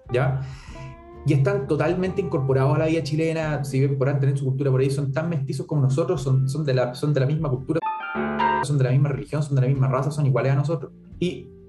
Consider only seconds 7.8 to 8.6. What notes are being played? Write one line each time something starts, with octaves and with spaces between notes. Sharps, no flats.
A5 D#6
G5 F6
D2 F#4 G#4
C5 A#5 B5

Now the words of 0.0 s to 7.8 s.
¿ya? Y están totalmente incorporados a la vida chilena, si bien podrán tener su cultura por ahí, son tan mestizos como nosotros, son, son, de la, son de la misma cultura,